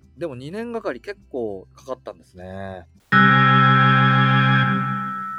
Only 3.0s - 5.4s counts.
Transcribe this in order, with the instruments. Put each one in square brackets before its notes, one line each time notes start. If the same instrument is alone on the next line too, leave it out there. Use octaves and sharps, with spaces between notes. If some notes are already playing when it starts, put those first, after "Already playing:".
[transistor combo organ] C3 G3 G#5 [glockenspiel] E6 F#6 A#6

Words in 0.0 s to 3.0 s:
でも2年がかり結構かかったんですね。